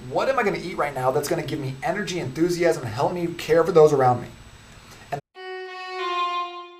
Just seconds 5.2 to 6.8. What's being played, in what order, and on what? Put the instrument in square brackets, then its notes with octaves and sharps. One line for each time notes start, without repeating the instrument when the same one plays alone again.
[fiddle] F#4
F#4
F4